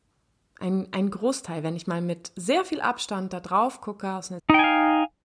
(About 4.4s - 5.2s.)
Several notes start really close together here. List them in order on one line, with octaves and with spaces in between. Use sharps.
D#4 G5 G#5 F5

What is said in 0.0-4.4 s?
Ein, ein Großteil, wenn ich mal mit sehr viel Abstand da drauf gucke, aus einer